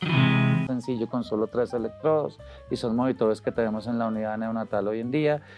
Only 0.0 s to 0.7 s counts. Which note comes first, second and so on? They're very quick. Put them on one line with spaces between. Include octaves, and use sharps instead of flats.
F#3 D#3 E3 C3 G#3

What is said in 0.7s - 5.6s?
sencillo con solo tres electrodos y son monitores que tenemos en la unidad neonatal hoy en día